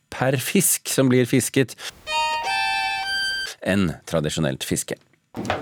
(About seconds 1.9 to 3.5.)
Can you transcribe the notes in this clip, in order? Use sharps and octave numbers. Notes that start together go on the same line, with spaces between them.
D#5 A#5
G5 A5
G6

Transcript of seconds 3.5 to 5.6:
enn tradisjonelt fiske.